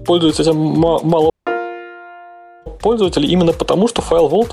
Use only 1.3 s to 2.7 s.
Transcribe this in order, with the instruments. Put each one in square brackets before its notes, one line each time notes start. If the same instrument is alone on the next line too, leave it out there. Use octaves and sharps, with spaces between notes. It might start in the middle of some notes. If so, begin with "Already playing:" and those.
[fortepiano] F4 A#4